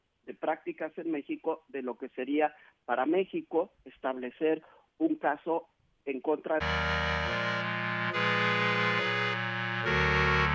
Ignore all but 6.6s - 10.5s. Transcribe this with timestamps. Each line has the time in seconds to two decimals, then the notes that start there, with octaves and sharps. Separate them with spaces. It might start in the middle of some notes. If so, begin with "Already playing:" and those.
Already playing: D#2 D#3 F#3 A#4 D5
7.26 A#2 F3 G#3
8.12 A#2 F3 G#3 G#4 B4
8.99 A#2 F#3
9.84 D2 D3 F#3 F#4 A#4